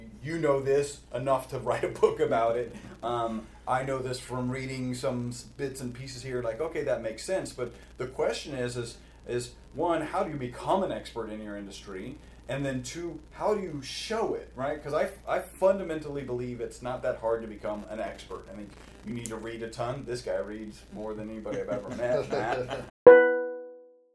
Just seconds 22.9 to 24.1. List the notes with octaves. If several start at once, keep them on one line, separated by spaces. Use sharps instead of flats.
B4